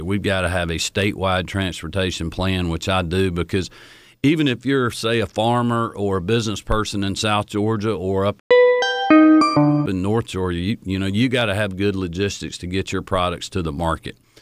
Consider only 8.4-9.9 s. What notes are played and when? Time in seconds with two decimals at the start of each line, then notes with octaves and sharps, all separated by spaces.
8.51 B4
8.82 G5
9.10 D#4
9.41 D6
9.56 D3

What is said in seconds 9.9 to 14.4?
in North Georgia, you, you know you got to have good logistics to get your products to the market